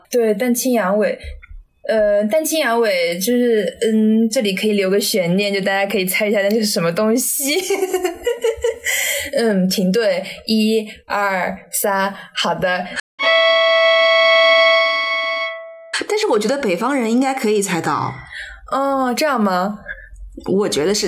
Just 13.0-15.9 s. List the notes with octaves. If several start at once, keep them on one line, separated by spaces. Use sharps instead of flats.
E5 C#6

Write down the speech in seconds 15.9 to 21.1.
但是我觉得北方人应该可以猜到，哦，这样吗？我觉得是。